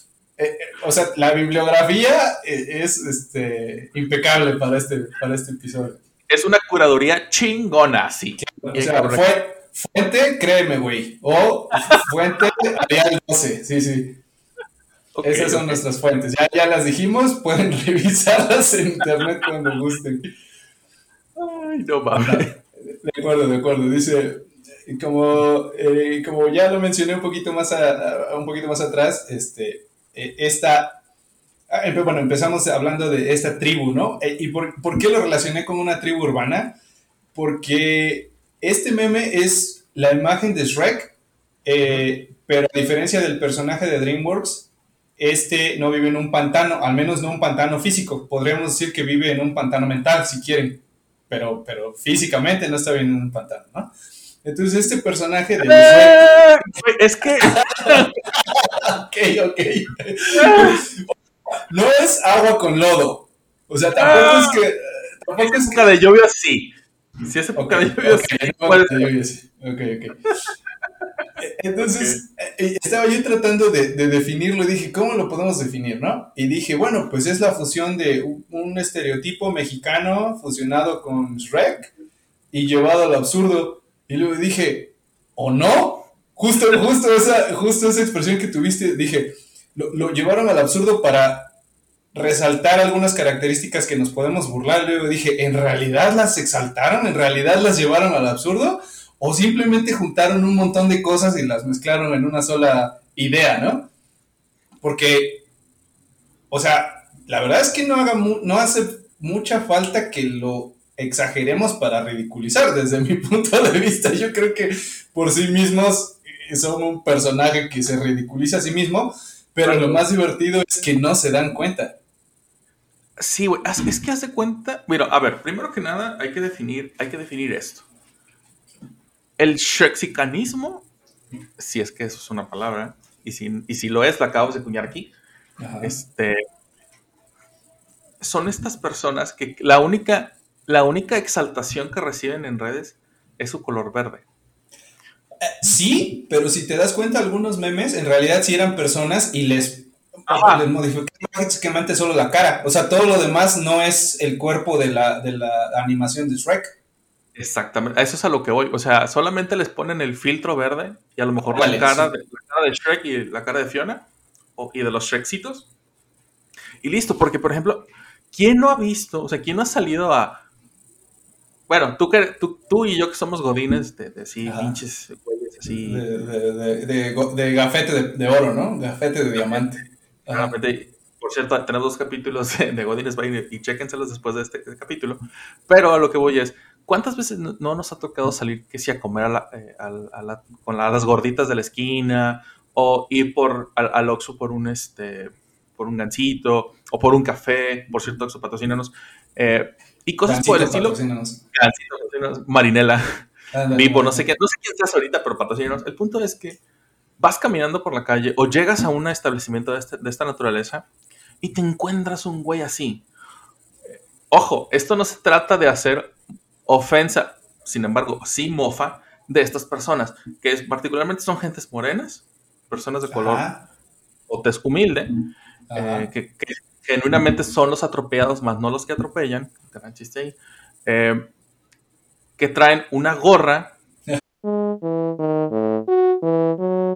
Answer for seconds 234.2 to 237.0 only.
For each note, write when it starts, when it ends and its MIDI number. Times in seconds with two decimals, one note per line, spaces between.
234.44 234.72 56
234.83 235.12 52
235.19 235.45 51
235.51 235.78 45
235.88 236.15 66
236.22 236.52 52
236.58 236.92 54